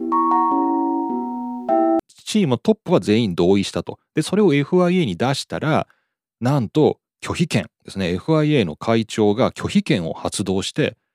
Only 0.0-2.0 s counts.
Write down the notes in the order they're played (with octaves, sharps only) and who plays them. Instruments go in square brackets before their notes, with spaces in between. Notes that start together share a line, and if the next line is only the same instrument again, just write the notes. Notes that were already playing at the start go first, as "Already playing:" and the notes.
Already playing: [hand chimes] B3 E4 G4
A#5 C#6
F#5 A#5
C#4 E4 G4
B3 F#4
A#3 E4 G4 E5 G5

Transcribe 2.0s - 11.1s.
チームのトップは全員同意したと。で、それを FIA に出したら、なんと拒否権ですね FIA の会長が拒否権を発動して